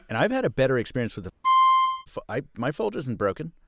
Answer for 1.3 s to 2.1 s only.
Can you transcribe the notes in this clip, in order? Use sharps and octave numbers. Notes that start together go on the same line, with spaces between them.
C6